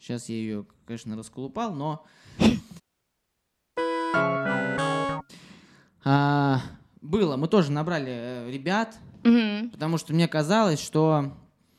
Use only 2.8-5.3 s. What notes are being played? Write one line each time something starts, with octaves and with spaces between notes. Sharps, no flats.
E4 B4
C#3 F3 E5 C#6 F6
C3 G3 B4
D#3 C#4 C#6
D#3